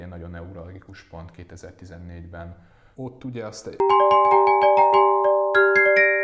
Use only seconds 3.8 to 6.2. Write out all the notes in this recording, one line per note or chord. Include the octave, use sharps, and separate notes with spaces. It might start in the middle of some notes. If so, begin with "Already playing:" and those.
Already playing: G4 G5 A#5
G#5 C6
D5
G#5 C6
G#5
G4 G5 A#5
G#5
D5 G#5
G5 A#5
G4 G#5 C6
D5
G4 F6 G#6
G#6 C7
D5
A#6 D7